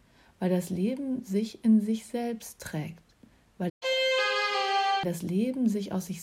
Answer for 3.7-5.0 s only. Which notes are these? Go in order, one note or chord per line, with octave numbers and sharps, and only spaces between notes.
C5
G#4
G4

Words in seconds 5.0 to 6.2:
das Leben sich aus sich